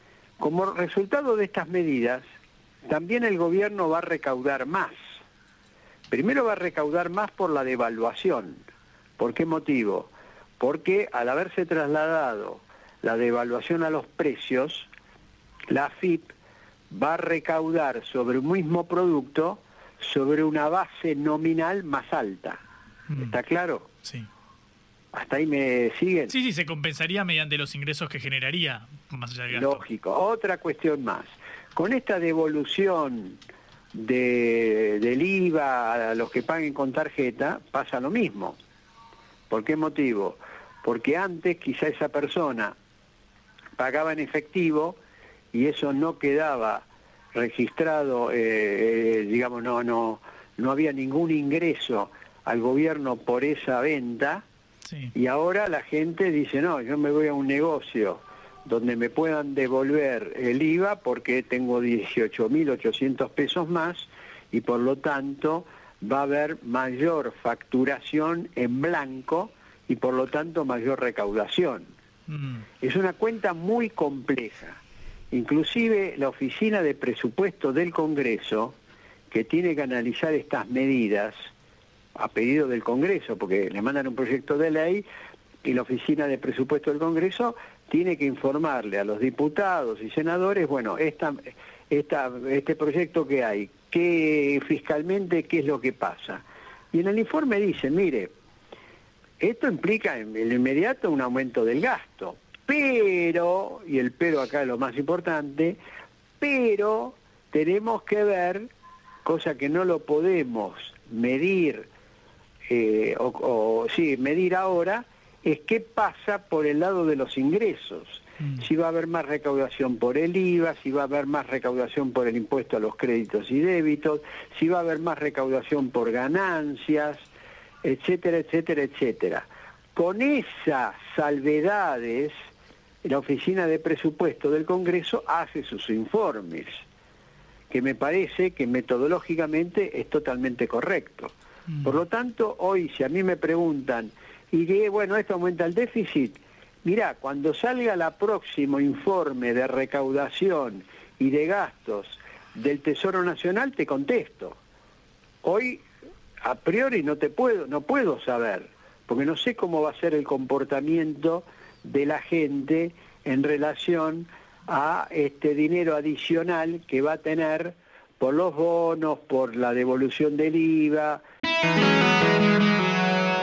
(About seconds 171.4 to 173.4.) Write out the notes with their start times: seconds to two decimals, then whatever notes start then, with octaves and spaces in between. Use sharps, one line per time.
171.44 E4
171.62 E3 D#4
171.76 G#3 B3
171.82 F#3 C#4
172.01 F#3 B3
172.21 E3 G#3
172.40 G#3
172.60 G#3
172.79 F#3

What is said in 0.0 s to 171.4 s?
como resultado de estas medidas, también el gobierno va a recaudar más. Primero va a recaudar más por la devaluación. ¿Por qué motivo? porque al haberse trasladado la devaluación a los precios, la FIP va a recaudar sobre un mismo producto sobre una base nominal más alta. Mm. ¿Está claro? Sí. ¿Hasta ahí me siguen? Sí, sí, se compensaría mediante los ingresos que generaría, más allá del Lógico. Otra cuestión más. Con esta devolución de, del IVA a los que paguen con tarjeta, pasa lo mismo. ¿Por qué motivo? Porque antes quizá esa persona pagaba en efectivo y eso no quedaba registrado, eh, eh, digamos, no, no, no había ningún ingreso al gobierno por esa venta y ahora la gente dice, no, yo me voy a un negocio donde me puedan devolver el IVA porque tengo 18.800 pesos más y por lo tanto va a haber mayor facturación en blanco y por lo tanto mayor recaudación. Mm. Es una cuenta muy compleja. Inclusive la Oficina de Presupuesto del Congreso, que tiene que analizar estas medidas a pedido del Congreso, porque le mandan un proyecto de ley y la Oficina de Presupuesto del Congreso tiene que informarle a los diputados y senadores, bueno, esta, este proyecto que hay, qué fiscalmente qué es lo que pasa. Y en el informe dice, mire, esto implica en el inmediato un aumento del gasto, pero, y el pero acá es lo más importante, pero tenemos que ver, cosa que no lo podemos medir, eh, o, o sí, medir ahora, es qué pasa por el lado de los ingresos. Si va a haber más recaudación por el IVA, si va a haber más recaudación por el impuesto a los créditos y débitos, si va a haber más recaudación por ganancias, etcétera, etcétera, etcétera. Con esas salvedades, la Oficina de Presupuesto del Congreso hace sus informes, que me parece que metodológicamente es totalmente correcto. Por lo tanto, hoy si a mí me preguntan, y que, bueno, esto aumenta el déficit, mirá, cuando salga el próximo informe de recaudación y de gastos del Tesoro Nacional, te contesto. Hoy, a priori, no te puedo, no puedo saber, porque no sé cómo va a ser el comportamiento de la gente en relación a este dinero adicional que va a tener por los bonos, por la devolución del IVA,